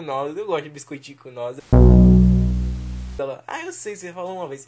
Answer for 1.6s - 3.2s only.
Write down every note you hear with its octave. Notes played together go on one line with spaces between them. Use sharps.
B1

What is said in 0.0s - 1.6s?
nozes, eu gosto de biscoitinho com nozes.